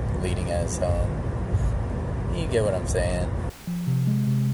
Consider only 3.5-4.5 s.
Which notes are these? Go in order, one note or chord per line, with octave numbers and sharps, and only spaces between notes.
F3
C3
G#3
C3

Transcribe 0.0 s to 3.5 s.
leading us home. You get what I'm saying.